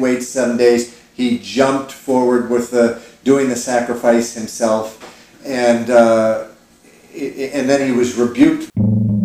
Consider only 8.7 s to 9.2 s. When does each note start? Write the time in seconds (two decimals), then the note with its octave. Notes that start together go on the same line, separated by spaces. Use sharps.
8.77 A2 G3 A3
8.98 A2
9.08 F#3 G#3